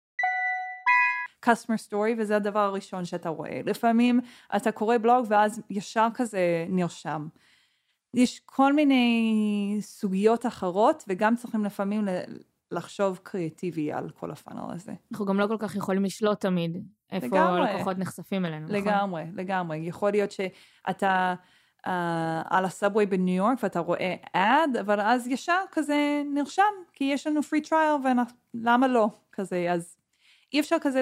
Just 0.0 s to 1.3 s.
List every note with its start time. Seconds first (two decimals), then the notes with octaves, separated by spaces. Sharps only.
0.19 F#5 B6
0.86 B5 G#6 B6 C7 D#7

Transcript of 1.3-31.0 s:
customer story וזה הדבר הראשון שאתה רואה. לפעמים אתה קורא בלוג ואז ישר כזה נרשם. יש כל מיני סוגיות אחרות וגם צריכים לפעמים ל- לחשוב קריאטיבי על כל הפאנל הזה. אנחנו גם לא כל כך יכולים לשלוט תמיד איפה לגמרי. לקוחות נחשפים אלינו, נכון? לגמרי, לגמרי. יכול להיות שאתה uh, על הסאבווי בניו יורק ואתה רואה אד, אבל אז ישר כזה נרשם, כי יש לנו free trial ולמה לא? כזה, אז אי אפשר כזה